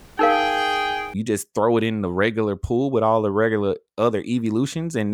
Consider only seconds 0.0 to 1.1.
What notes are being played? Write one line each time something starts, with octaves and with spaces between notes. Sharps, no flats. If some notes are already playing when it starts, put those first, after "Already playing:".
D#4 G#4 A#4 F5 G5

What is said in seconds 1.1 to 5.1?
You just throw it in the regular pool with all the regular other evolutions, and